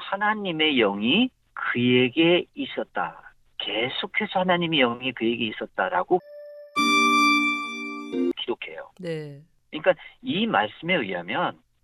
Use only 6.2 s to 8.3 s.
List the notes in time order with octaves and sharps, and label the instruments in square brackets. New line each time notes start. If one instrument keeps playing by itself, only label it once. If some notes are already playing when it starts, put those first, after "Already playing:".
Already playing: [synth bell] D5
[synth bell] A#3 D4 G4 [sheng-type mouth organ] D6
[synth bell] C4 F4 A#4